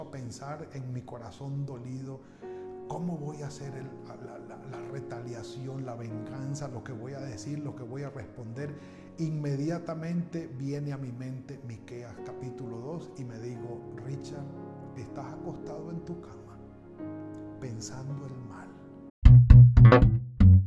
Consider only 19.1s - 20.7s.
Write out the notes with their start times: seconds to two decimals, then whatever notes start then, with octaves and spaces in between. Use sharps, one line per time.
19.25 B2
19.50 B2
19.77 B2
19.84 A2
19.92 B2
20.02 A2
20.40 F#2